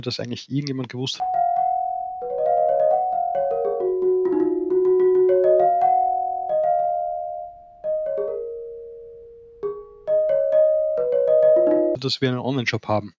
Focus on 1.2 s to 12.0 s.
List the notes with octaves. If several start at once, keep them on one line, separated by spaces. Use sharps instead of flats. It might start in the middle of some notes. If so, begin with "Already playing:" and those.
Already playing: F#5
F5
F#5
B4
C#5
D#5
F5
D#5
C#5
D#5
F#5
F5
C#5
A#4
G#4
F#4
F#4
F4
D#4
F4
F#4
F#4
F#4
F#4
C#5
D#5
F5
F#5
D#5
F5
F5
D#5
C#5
G#4
A#4
G#4
D#5
C#5
D#5
B4
C#5
D#5
D#5
F4
D#4
F4